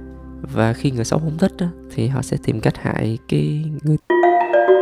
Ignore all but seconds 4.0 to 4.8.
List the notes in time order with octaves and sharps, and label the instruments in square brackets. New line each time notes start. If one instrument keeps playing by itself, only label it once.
[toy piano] F4
F5
A#5
D5
F#4